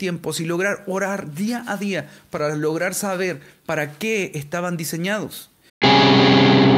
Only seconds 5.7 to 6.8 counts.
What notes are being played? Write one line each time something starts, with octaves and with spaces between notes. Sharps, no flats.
C3 G3 C#4 G#4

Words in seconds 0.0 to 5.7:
tiempos y lograr orar día a día para lograr saber para qué estaban diseñados.